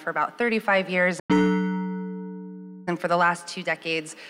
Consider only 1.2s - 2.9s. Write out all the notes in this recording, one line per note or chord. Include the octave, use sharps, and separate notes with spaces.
F#3 D4 A4 A#5 F#6 B6